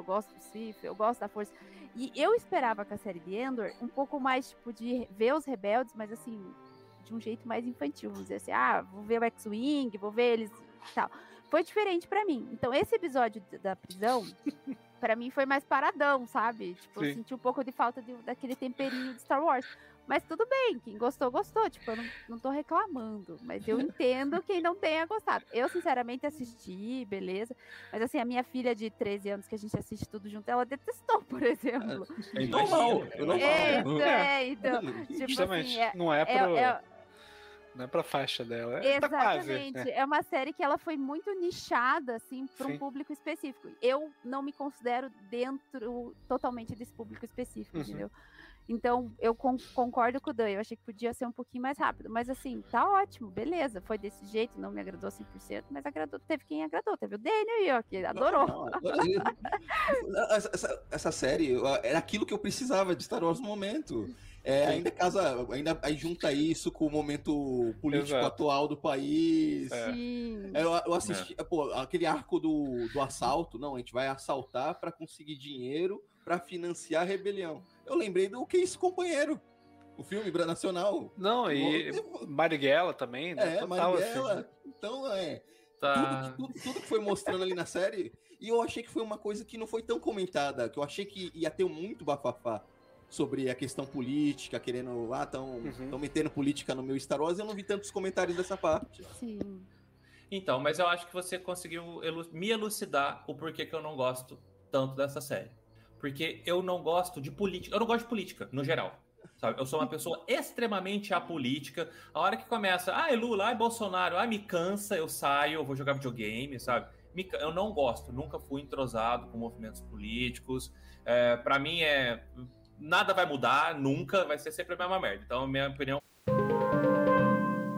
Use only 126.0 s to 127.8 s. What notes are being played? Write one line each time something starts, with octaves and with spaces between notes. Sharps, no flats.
C3 D#3 G#3 C5
G#4
A#4
C5
D3 G3 D4 D5
C5
D5
C5
C3 F3 G#3 C5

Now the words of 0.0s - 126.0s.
gosto do Sith, eu gosto da Força. E eu esperava com a série de Endor um pouco mais, tipo, de ver os rebeldes, mas assim, de um jeito mais infantil. Vamos dizer assim, ah, vou ver o X-Wing, vou ver eles e tal. Foi diferente pra mim. Então, esse episódio da prisão, pra mim foi mais paradão, sabe? Tipo, eu Sim. senti um pouco de falta de- daquele temperinho de Star Wars. Mas tudo bem, quem gostou, gostou. Tipo, eu não, não tô reclamando. Mas eu entendo quem não tenha gostado. Eu, sinceramente, assisti, beleza. Mas assim, a minha filha de 13 anos, que a gente assiste tudo junto, ela detestou, por exemplo. É normal. É normal. É, então, é, então. Tipo Justamente. assim, é, não é é- pra, é- não é pra faixa dela. É quase, Exatamente. né? É uma série que ela foi muito nichada, assim, para um público específico. Eu não me considero dentro totalmente desse público específico, Uhum. entendeu? Então, eu con- concordo com o Dan. Eu achei que podia ser um pouquinho mais rápido. Mas, assim, tá ótimo, beleza. Foi desse jeito, não me agradou 100%, mas agradou. Teve quem agradou. Teve o Daniel aí, ó, que adorou. Não, não, essa, essa- essa série era aquilo que eu precisava de Star Wars no momento. É, ainda casa, ainda aí junta isso com o momento político Exato. atual do país. É. Sim. É, Eu, eu assisti, pô, aquele arco do, do assalto, não, a gente vai assaltar para conseguir dinheiro para financiar a rebelião. Eu lembrei do Que Isso Companheiro, o filme nacional. Não, e Marighella também, né? É, Total, Marighella. assim. Então, é. Tá. Tudo, que- tudo, tudo que foi mostrando ali na série. E eu achei que foi uma coisa que não foi tão comentada, que eu achei que ia ter muito bafafá sobre a questão política, querendo. Ah, estão Uhum. metendo política no meu Star Wars. Eu não vi tantos comentários dessa parte. Sim. Então, mas eu acho que você conseguiu elu- me elucidar o porquê que eu não gosto tanto dessa série. Porque eu não gosto de política. Eu não gosto de política, no geral. Sabe? Eu sou uma pessoa extremamente apolítica. A hora que começa, ai Lula, ai Bolsonaro, ai me cansa, eu saio, eu vou jogar videogame, sabe? Eu não gosto, nunca fui entrosado com movimentos políticos. É, para mim é. Nada vai mudar, nunca, vai ser sempre a mesma merda. Então, a minha opinião